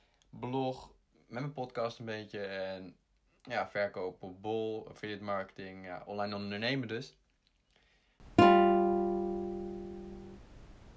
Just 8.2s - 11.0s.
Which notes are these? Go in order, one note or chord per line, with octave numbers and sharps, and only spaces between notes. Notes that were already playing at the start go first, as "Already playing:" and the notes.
G3 F4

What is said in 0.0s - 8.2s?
blog, met mijn podcast een beetje. En ja, verkoop op bol, affiliate marketing, ja, online ondernemen dus.